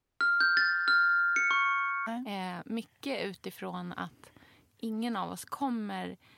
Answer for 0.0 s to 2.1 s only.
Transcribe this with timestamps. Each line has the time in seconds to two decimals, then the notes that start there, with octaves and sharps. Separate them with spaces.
0.21 F6
0.40 G6
0.57 A6
0.88 F6
1.36 C#7
1.51 C#6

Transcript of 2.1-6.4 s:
Eh, mycket utifrån att ingen av oss kommer